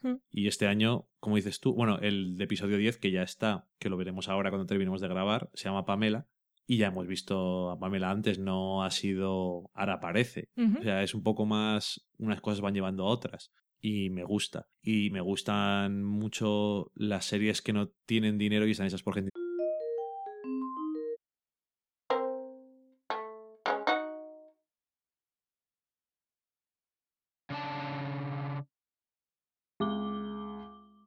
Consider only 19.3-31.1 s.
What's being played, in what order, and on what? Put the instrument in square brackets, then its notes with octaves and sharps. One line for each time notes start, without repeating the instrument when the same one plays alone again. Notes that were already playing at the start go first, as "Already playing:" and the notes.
[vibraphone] F4
D#5
A#4
G5
G#4
C4
C6
D#4
A#4
[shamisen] C4 A#4 C5
A3
G#3 A#3 C#4
D#4 F#4
[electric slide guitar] C#3 D4 A5
[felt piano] C#2 [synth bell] G#3 D6 G7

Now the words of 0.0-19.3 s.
Hmm. Y este año, como dices tú, bueno, el episodio 10 que ya está, que lo veremos ahora cuando terminemos de grabar, se llama Pamela. Y ya hemos visto a Pamela antes, no ha sido ahora aparece. O sea, es un poco más, unas cosas van llevando a otras y me gusta. Y me gustan mucho las series que no tienen dinero y están hechas por gente